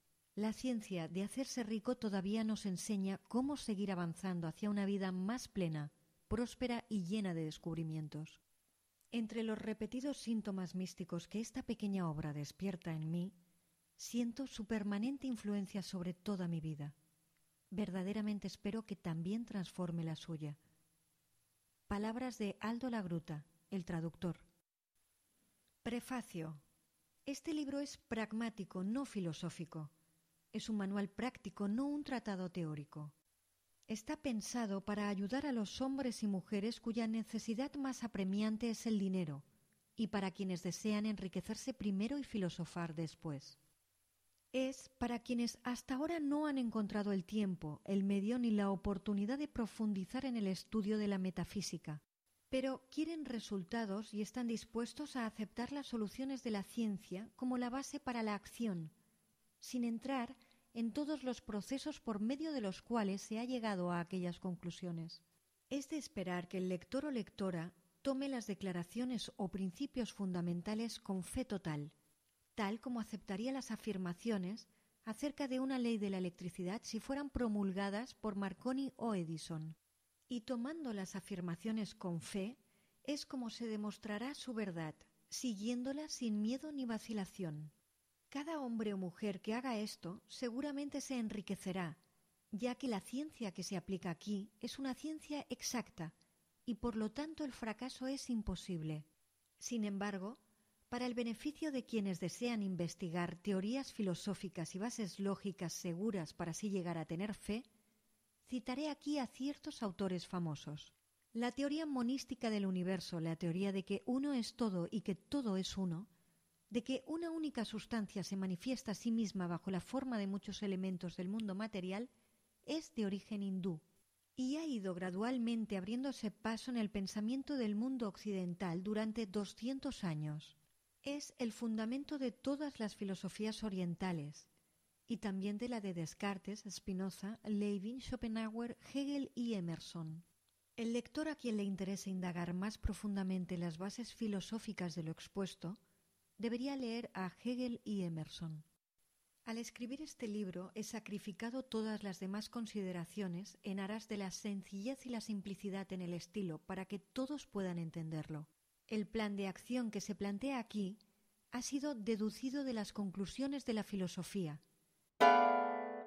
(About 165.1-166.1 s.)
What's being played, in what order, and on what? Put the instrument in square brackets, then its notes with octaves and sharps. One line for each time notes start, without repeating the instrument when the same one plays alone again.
[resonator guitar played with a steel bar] A3 B3 G#4 D5 F5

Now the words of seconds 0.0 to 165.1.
la ciencia de hacerse rico todavía nos enseña cómo seguir avanzando hacia una vida más plena, próspera y llena de descubrimientos. Entre los repetidos síntomas místicos que esta pequeña obra despierta en mí, siento su permanente influencia sobre toda mi vida. Verdaderamente espero que también transforme la suya. Palabras de Aldo Lagruta, el traductor. Prefacio. Este libro es pragmático, no filosófico. Es un manual práctico, no un tratado teórico. Está pensado para ayudar a los hombres y mujeres cuya necesidad más apremiante es el dinero, y para quienes desean enriquecerse primero y filosofar después. Es para quienes hasta ahora no han encontrado el tiempo, el medio ni la oportunidad de profundizar en el estudio de la metafísica, pero quieren resultados y están dispuestos a aceptar las soluciones de la ciencia como la base para la acción, sin entrar en todos los procesos por medio de los cuales se ha llegado a aquellas conclusiones. Es de esperar que el lector o lectora tome las declaraciones o principios fundamentales con fe total, tal como aceptaría las afirmaciones acerca de una ley de la electricidad si fueran promulgadas por Marconi o Edison y tomando las afirmaciones con fe, es como se demostrará su verdad, siguiéndola sin miedo ni vacilación. Cada hombre o mujer que haga esto seguramente se enriquecerá, ya que la ciencia que se aplica aquí es una ciencia exacta y por lo tanto el fracaso es imposible. Sin embargo, para el beneficio de quienes desean investigar teorías filosóficas y bases lógicas seguras para así llegar a tener fe, citaré aquí a ciertos autores famosos. La teoría monística del universo, la teoría de que uno es todo y que todo es uno, de que una única sustancia se manifiesta a sí misma bajo la forma de muchos elementos del mundo material, es de origen hindú y ha ido gradualmente abriéndose paso en el pensamiento del mundo occidental durante doscientos años. Es el fundamento de todas las filosofías orientales, y también de la de Descartes, Spinoza, Levin, Schopenhauer, Hegel y Emerson. El lector a quien le interese indagar más profundamente las bases filosóficas de lo expuesto debería leer a Hegel y Emerson. Al escribir este libro he sacrificado todas las demás consideraciones en aras de la sencillez y la simplicidad en el estilo para que todos puedan entenderlo. El plan de acción que se plantea aquí ha sido deducido de las conclusiones de la filosofía.